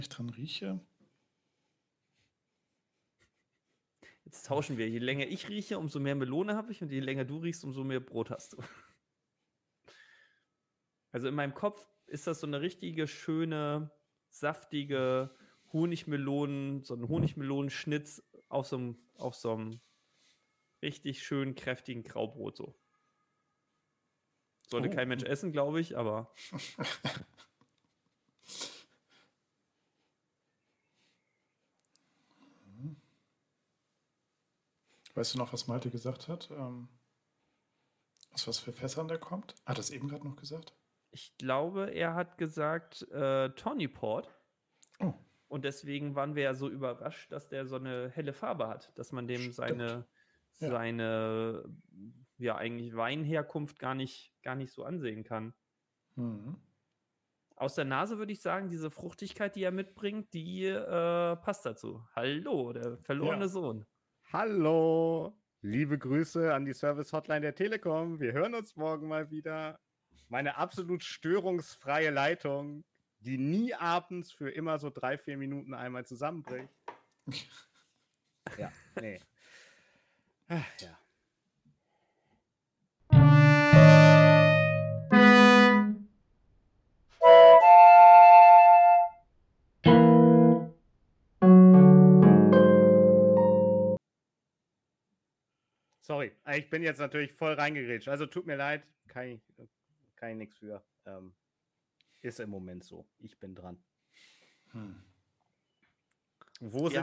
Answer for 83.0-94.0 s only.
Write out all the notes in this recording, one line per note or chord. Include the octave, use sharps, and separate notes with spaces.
B2 D3 C#4 D4
A2 D#3 C#5 D#5
G#3 B3 B4
B4 C#5 E5 B5
F5 A5
E3 A#3 B4
F#3
D3
G#2
C5
A#5